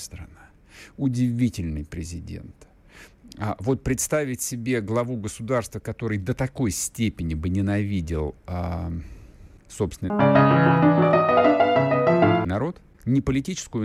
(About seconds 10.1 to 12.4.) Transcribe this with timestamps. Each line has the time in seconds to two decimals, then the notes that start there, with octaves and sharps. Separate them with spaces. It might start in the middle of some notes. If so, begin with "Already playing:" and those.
Already playing: G#3
10.19 C#3 D5
10.35 C#3 D#5
10.51 E3
10.66 E3
10.82 D4
10.98 F#3 D5
11.13 F#3 D#5
11.29 B3 D#5
11.37 F5
11.44 D4 E5
11.60 B3 F5
11.76 C#3 E5
11.91 B3 D#5
12.07 F3 E5
12.22 A2 F5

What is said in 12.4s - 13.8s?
народ, не политическую